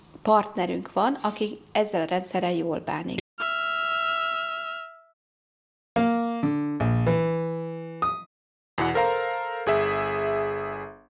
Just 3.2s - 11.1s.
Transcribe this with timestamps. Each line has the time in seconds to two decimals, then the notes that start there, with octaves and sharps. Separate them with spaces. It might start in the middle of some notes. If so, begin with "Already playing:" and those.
3.39 E5 F6
5.96 A#3
6.43 D3
6.80 A#1
7.07 E3
8.02 D#6
8.78 E2 B2 E3 F#5
8.94 A4 A#4 C5 F5 A#5
9.66 G1 G#4 E5